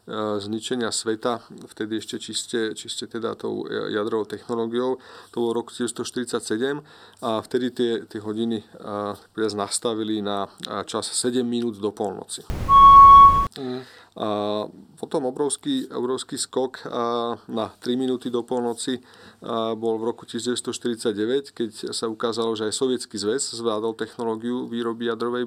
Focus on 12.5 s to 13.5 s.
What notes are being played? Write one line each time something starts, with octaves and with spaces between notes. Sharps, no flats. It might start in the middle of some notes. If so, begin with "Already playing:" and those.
C#6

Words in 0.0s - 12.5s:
zničenia sveta, vtedy ešte čiste, čiste teda tou jadrovou technológiou, to bol rok 1947 a vtedy tie, tie hodiny e, nastavili na čas 7 minút do polnoci.